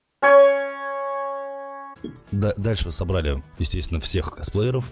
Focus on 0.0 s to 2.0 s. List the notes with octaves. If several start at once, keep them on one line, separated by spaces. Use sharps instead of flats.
C#4 C#5 G#5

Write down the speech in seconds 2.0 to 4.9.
дальше собрали, естественно, всех косплееров.